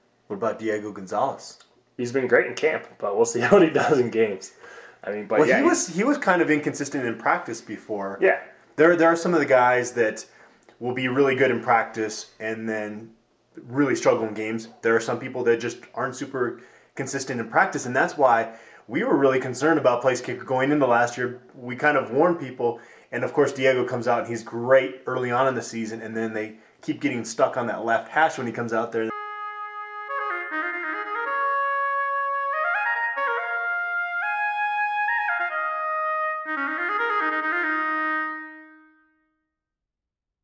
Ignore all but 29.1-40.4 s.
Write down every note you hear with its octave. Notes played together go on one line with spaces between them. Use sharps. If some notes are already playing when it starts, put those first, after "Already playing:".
Already playing: G#4
C#5
G#4
F4
D#4
F4
F4
D#4
G#4
G#4
A#4
C#5
D#5
F5
G#5
A#5
A#5
C#5
A#4
F5
G#5
A#5
G#5
F5
F5
D#5
D#4
C#4
D#4
F4
G#4
A#4
G#4
D#4
D#4
D#4
F4
D#4